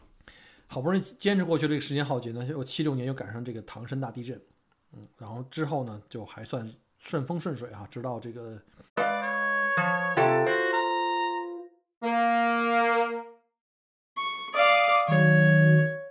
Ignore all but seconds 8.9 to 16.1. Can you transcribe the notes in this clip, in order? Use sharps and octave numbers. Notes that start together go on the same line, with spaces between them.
G#3 B4 D5 F5
C#5
F3
C3 F4 G4 A4
F#4 C5
A#5
A#3
C#6
D5 F5 D6 D#6
D#3 F#3 C#5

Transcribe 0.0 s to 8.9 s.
好不容易坚持过去这个十年浩劫呢，又七六年又赶上这个唐山大地震，嗯，然后之后呢就还算顺风顺水啊，直到这个